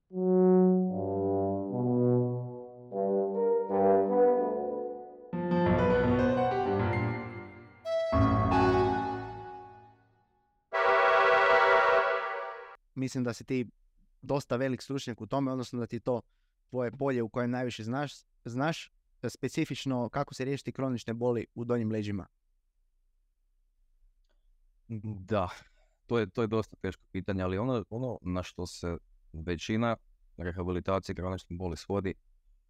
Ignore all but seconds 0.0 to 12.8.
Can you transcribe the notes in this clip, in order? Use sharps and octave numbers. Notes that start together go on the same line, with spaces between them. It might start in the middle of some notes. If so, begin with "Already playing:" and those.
F#3
G2
B2
G2
A#4
G2
B3
D2
F3
F3
B1
B4
B3
B2
C5
F#5
G4
G2
A#2
C7
E5
A1 F#2 C#6
F#4 G#5 A5
G4 A#4 B4 C#5 E5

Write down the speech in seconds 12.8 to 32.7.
mislim da si ti dosta velik stručnjak u tome, odnosno da ti to tvoje polje u kojem najviše znaš, znaš specifično kako se riješiti kronične boli u donjim leđima. Da, to je, to je dosta teško pitanje, ali ono, ono na što se većina rehabilitacije kroničnih boli svodi